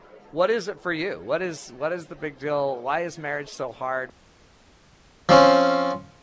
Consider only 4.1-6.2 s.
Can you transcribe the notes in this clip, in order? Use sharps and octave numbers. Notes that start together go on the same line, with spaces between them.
F3 C4 C#4